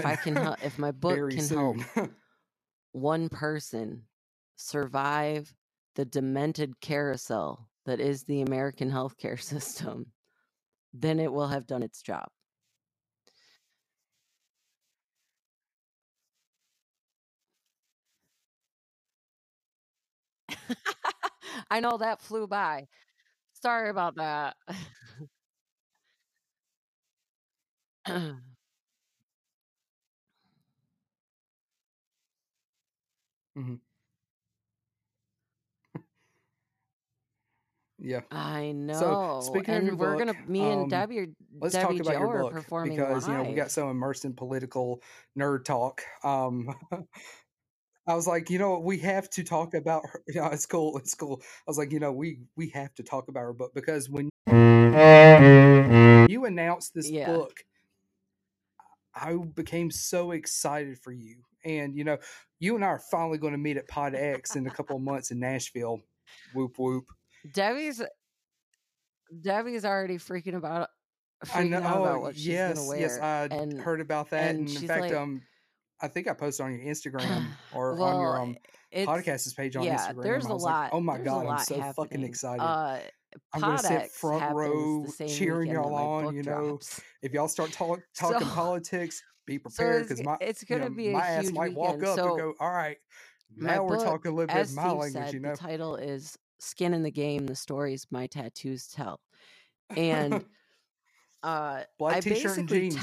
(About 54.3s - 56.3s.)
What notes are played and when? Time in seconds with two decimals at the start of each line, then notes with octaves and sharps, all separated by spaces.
54.49 A#2
54.97 D#3
55.43 C#3
55.91 A#2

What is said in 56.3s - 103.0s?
you announced this Yeah. book, I became so excited for you. And you know, you and I are finally going to meet at Pod X in a couple of months in Nashville. Whoop whoop. Debbie's Debbie's already freaking about I freaking know. out Oh, about what she's yes, yes. I And heard about that, and and in fact, like um, I think I posted on your Instagram or on your um podcast's page on yeah, Instagram. there's a like, lot oh my god, I'm so fucking excited. Uh I'm going to sit front row cheering y'all on. You know, drops. if y'all start talk, talking So politics, be so prepared because my it's gonna know be a my ass might walk up and go, all right, now we're book, talking a little bit my Steve language. said, You the title is Skin in the Game, the stories my tattoos tell. And uh Black I t-shirt and basically jeans.